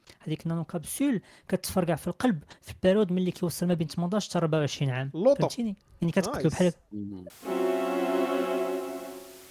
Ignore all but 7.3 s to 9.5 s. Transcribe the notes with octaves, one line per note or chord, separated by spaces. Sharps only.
F#3 C4 C#4 F4 F#4 E5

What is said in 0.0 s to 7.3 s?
هذيك ال nano capsule كتفرقع في القلب في ال période ملي كيوصل ما بين 18 حتى 24 عام. loto. فهمتيني؟ يعني كتقتلو. بحال مم.